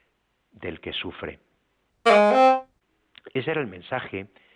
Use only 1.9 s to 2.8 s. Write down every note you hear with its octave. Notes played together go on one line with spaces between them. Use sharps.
A#3
G#3
C4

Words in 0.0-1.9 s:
del que sufre.